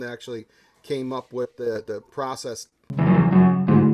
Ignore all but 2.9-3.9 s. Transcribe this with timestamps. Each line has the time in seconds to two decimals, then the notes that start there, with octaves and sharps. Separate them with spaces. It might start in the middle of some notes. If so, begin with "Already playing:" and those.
Already playing: C#3 G#3
2.99 E2
3.07 F#2
3.15 E2
3.32 F#2
3.67 G#2 D3 F#3 A3 E4